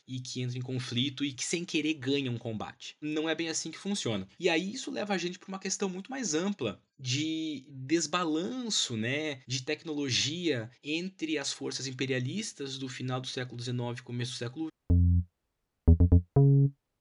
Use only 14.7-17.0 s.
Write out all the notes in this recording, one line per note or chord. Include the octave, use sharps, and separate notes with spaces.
F2
E2
F2
F2
C#3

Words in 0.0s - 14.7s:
e que entra em conflito e que sem querer ganha um combate. Não é bem assim que funciona. E aí isso leva a gente para uma questão muito mais ampla de desbalanço, né, de tecnologia entre as forças imperialistas do final do século XIX e começo do século